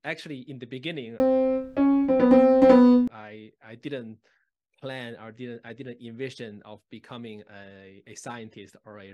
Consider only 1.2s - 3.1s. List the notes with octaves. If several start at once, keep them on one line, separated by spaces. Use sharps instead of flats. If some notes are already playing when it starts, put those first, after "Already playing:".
Already playing: C4
C#4
C4
B3
C4
C4
B3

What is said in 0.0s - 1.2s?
actually in the beginning,